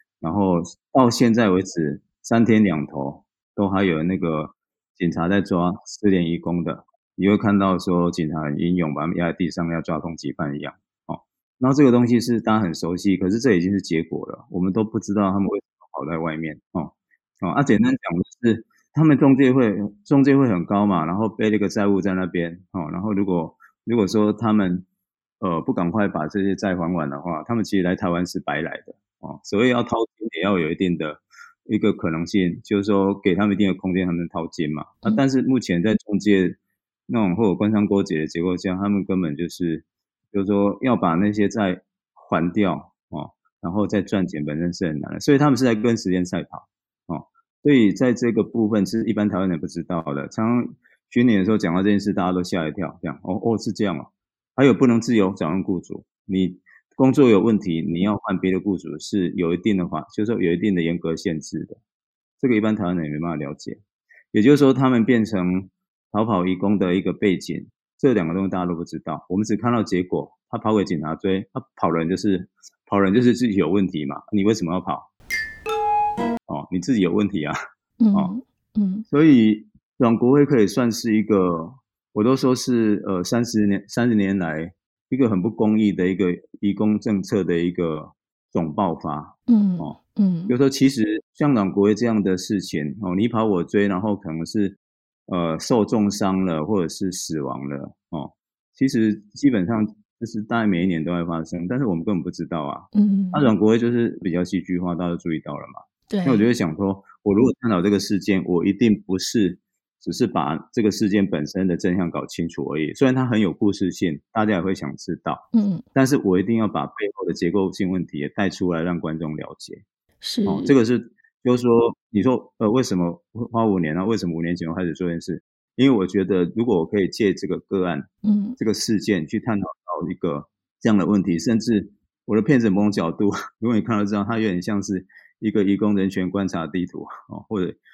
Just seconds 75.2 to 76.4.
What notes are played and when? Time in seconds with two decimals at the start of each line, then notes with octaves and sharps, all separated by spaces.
75.30 A6 A#6 C7
75.66 A4 G#5 E6
76.17 A#3 E4 E5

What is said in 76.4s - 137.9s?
哦，你自己有问题啊。哦、嗯嗯。所以阮国辉可以算是一个，我都说是呃三十年三十年来。一个很不公义的一个移工政策的一个总爆发，嗯哦嗯，比如说其实像阮国辉这样的事情哦，你跑我追，然后可能是呃受重伤了或者是死亡了哦，其实基本上就是大概每一年都会发生，但是我们根本不知道啊，嗯，那阮国威就是比较戏剧化，大家都注意到了嘛，对，那我就会想说，我如果探讨这个事件，我一定不是。只是把这个事件本身的真相搞清楚而已。虽然它很有故事性，大家也会想知道，嗯，但是我一定要把背后的结构性问题也带出来，让观众了解。是，哦，这个是，就是说，你说，呃，为什么花五年呢？为什么五年前我开始做这件事？因为我觉得，如果我可以借这个个案，嗯，这个事件去探讨到一个这样的问题，甚至我的片子某种角度， 如果你看到这样，它有点像是一个义工人权观察地图，哦，或者。